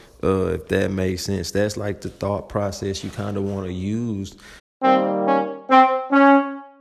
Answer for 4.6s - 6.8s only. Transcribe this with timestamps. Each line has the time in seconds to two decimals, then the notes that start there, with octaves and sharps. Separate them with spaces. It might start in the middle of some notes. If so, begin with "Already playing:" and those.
4.83 D#3 G3 A#3 C4
5.26 C#4
5.69 C4
6.12 C#4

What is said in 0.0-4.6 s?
uh, if that makes sense. That's like the thought process you kind of want to use